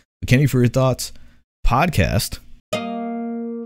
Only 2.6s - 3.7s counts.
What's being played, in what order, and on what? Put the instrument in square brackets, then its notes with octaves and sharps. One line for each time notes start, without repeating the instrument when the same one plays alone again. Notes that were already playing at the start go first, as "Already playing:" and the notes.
[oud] A#3 D#5